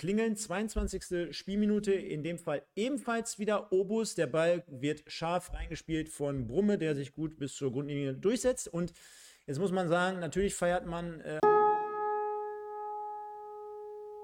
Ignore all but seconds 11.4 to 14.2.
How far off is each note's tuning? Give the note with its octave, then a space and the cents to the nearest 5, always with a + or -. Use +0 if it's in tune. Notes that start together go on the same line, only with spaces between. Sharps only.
G#4 +20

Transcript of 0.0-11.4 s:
klingeln. 22. Spielminute, in dem Fall ebenfalls wieder Obus. Der Ball wird scharf reingespielt von Brumme, der sich gut bis zur Grundlinie durchsetzt und Jetzt muss man sagen, natürlich feiert man äh,